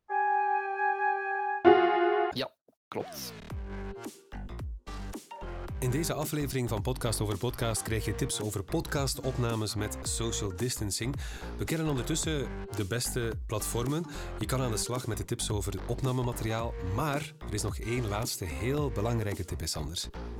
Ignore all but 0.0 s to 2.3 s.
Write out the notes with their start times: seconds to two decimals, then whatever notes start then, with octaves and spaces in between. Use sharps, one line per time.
0.10 G4 G5 G#5
1.65 F4 F#4 G#4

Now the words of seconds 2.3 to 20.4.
Ja, klopt. In deze aflevering van Podcast over Podcast krijg je tips over podcastopnames met social distancing. We kennen ondertussen de beste platformen. Je kan aan de slag met de tips over opnamemateriaal. Maar er is nog één laatste heel belangrijke tip, is anders.